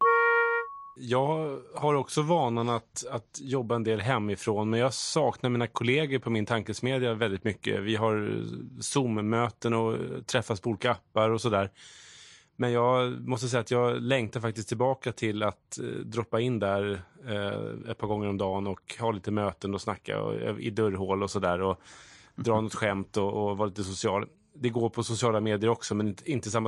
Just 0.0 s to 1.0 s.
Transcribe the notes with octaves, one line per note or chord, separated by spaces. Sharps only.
A#4 C#6